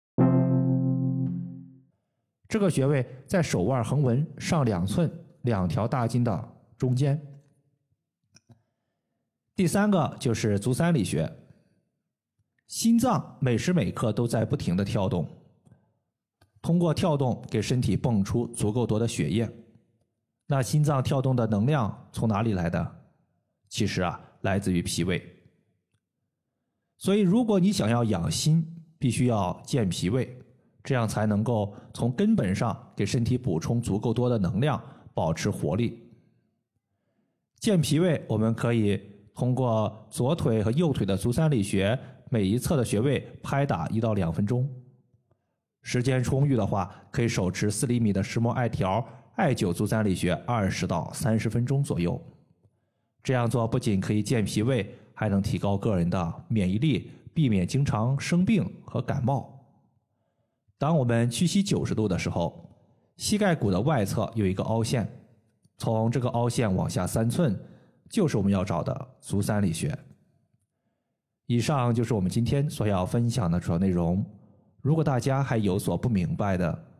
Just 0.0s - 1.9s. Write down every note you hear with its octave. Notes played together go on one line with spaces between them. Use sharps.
C3 F3 C4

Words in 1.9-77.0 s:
这个穴位在手腕横纹上两寸两条大筋的中间。第三个就是足三里穴。心脏每时每刻都在不停的跳动，通过跳动给身体泵出足够多的血液。那心脏跳动的能量从哪里来的？其实啊，来自于脾胃。所以，如果你想要养心，必须要健脾胃，这样才能够从根本上给身体补充足够多的能量，保持活力。健脾胃，我们可以通过左腿和右腿的足三里穴。每一侧的穴位拍打一到两分钟，时间充裕的话，可以手持四厘米的石墨艾条艾灸足三里穴二十到三十分钟左右。这样做不仅可以健脾胃，还能提高个人的免疫力，避免经常生病和感冒。当我们屈膝九十度的时候，膝盖骨的外侧有一个凹陷，从这个凹陷往下三寸，就是我们要找的足三里穴。以上就是我们今天所要分享的主要内容。如果大家还有所不明白的，